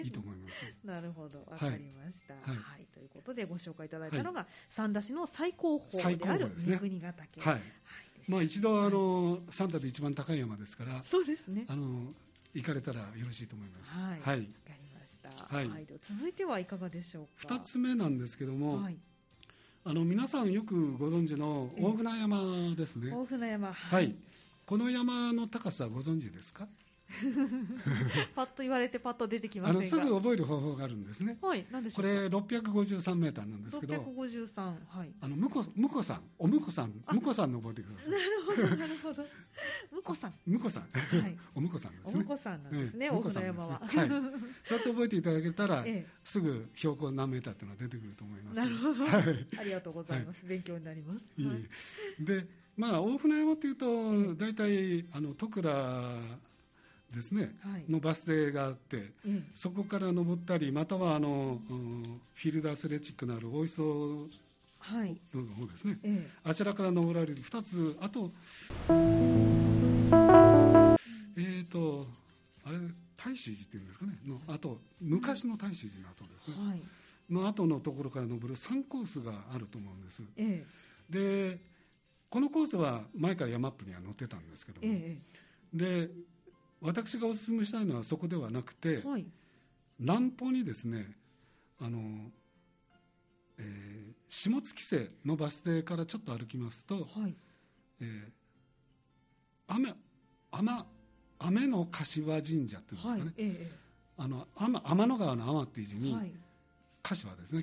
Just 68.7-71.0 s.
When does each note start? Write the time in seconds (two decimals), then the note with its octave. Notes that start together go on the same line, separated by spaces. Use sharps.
68.89 E3 E4
69.05 A2
69.21 B3
69.36 A2
69.52 E3
69.66 A2
69.82 B3
69.98 A2
70.12 A3 E4
70.29 A2 F#4
70.34 E4
70.44 A2
70.54 D4
70.59 A3
70.74 A3 E4